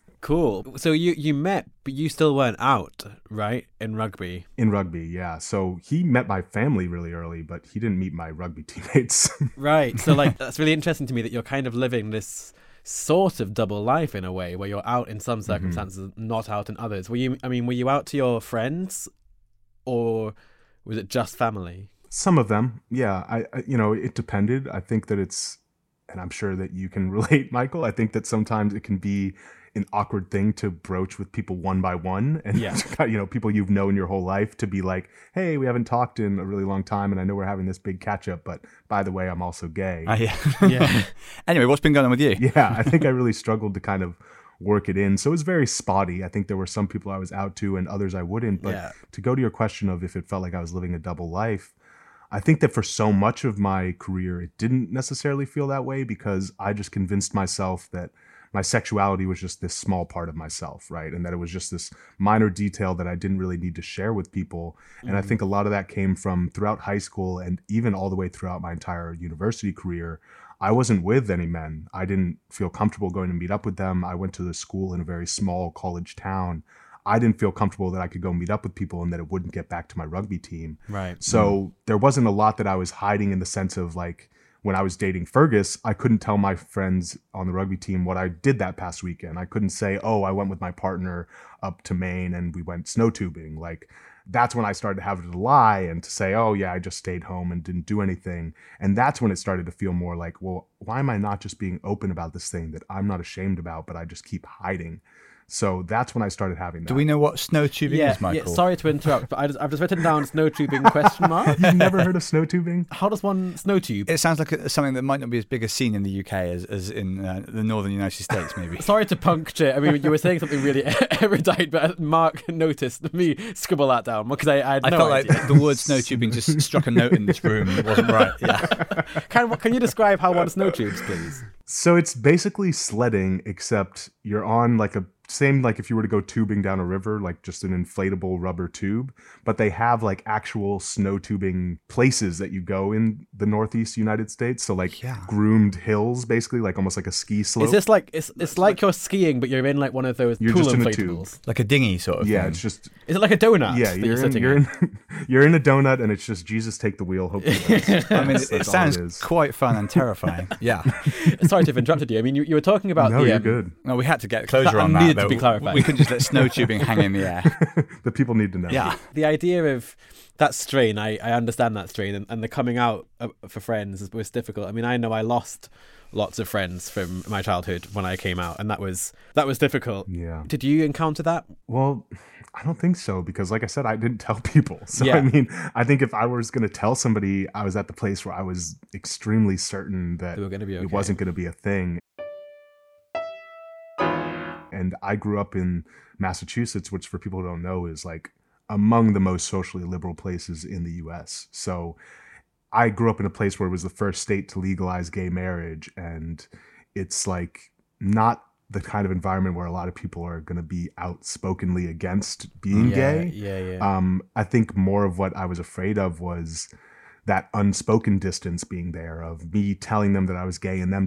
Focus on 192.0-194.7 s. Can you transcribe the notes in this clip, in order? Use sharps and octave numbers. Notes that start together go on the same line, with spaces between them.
D5
E5
G#1 E2 F4 C#5 B5 D#6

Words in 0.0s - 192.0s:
Cool. So you you met, but you still weren't out, right? In rugby. In rugby, yeah. So he met my family really early, but he didn't meet my rugby teammates. Right. So like that's really interesting to me that you're kind of living this sort of double life in a way where you're out in some mm-hmm. circumstances, not out in others. Were you I mean, were you out to your friends or was it just family? Some of them, yeah. I, I, you know, it depended. I think that it's, and I'm sure that you can relate, Michael. I think that sometimes it can be an awkward thing to broach with people one by one, and Yeah. you know, people you've known your whole life to be like, "Hey, we haven't talked in a really long time, and I know we're having this big catch up, but by the way, I'm also gay." Ah, yeah. Yeah. anyway, what's been going on with you? yeah, I think I really struggled to kind of work it in. So it was very spotty. I think there were some people I was out to and others I wouldn't. But Yeah. to go to your question of if it felt like I was living a double life, I think that for so much of my career, it didn't necessarily feel that way because I just convinced myself that my sexuality was just this small part of myself, right? And that it was just this minor detail that I didn't really need to share with people. And I mm-hmm. think a lot of that came from throughout high school and even all the way throughout my entire university career. I wasn't with any men. I didn't feel comfortable going to meet up with them. I went to the school in a very small college town. I didn't feel comfortable that I could go meet up with people and that it wouldn't get back to my rugby team. Right. So mm-hmm. there wasn't a lot that I was hiding in the sense of like when I was dating Fergus, I couldn't tell my friends on the rugby team what I did that past weekend. I couldn't say, "Oh, I went with my partner up to Maine and we went snow tubing." Like that's when I started to have to lie and to say, "Oh, yeah, I just stayed home and didn't do anything." And that's when it started to feel more like, "Well, why am I not just being open about this thing that I'm not ashamed about, but I just keep hiding?" So that's when I started having that. Do we know what snow tubing Yeah, is, Michael? yeah, sorry to interrupt, but I just, I've just written down snow tubing question mark. You've never heard of snow tubing? How does one snow tube? It sounds like a, something that might not be as big a scene in the UK as, as in uh, the northern United States, maybe. Sorry to puncture. I mean, you were saying something really erudite, but Mark noticed me scribble that down because I, I had I no felt idea. like the word snow tubing just struck a note in this room and it wasn't right. Yeah. Can, can you describe how one snow tubes, please? So it's basically sledding, except you're on like a same like if you were to go tubing down a river, like just an inflatable rubber tube. But they have like actual snow tubing places that you go in the Northeast United States. So like Yeah. groomed hills, basically, like almost like a ski slope. Is this like it's it's like you're skiing, but you're in like one of those You're pool just in a tube. Like a dinghy sort of yeah, thing. it's just Is it like a donut? yeah. that You're in, sitting you're in you're in a donut, and it's just Jesus take the wheel. Hopefully, I mean, that's- it, it sounds is. quite fun and terrifying. yeah. Sorry to have interrupted you. I mean, you, you were talking about No, the you're um, good. No, we had to get closure That on that. To though. be clarified. We couldn't just let snow tubing hang in the air. The people need to know. Yeah. the idea of that strain. I, I understand that strain, and, and the coming out for friends is- was difficult. I mean, I know I lost lots of friends from my childhood when I came out, and that was that was difficult. Yeah. Did you encounter that? Well, I don't think so because, like I said, I didn't tell people. So, Yeah. I mean, I think if I was going to tell somebody, I was at the place where I was extremely certain that They were gonna be okay. it wasn't going to be a thing.